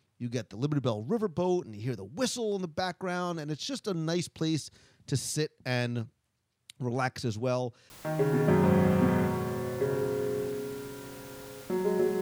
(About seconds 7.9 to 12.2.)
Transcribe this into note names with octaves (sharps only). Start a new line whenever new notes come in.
D#3
C#3
B2
F#2
G#2
B2
B2
C#3
F#3
G#3
F#3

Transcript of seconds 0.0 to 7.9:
You get the Liberty Bell Riverboat and you hear the whistle in the background, and it's just a nice place to sit and relax as well.